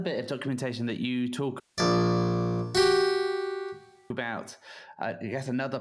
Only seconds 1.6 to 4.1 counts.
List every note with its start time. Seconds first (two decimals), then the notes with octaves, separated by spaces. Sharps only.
1.78 A#1 D5
2.75 F#4 G4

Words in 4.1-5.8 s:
about, uh, I guess another